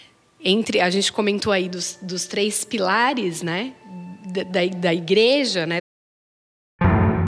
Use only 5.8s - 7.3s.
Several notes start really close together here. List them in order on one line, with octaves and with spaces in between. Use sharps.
F3 F#2 E3 A2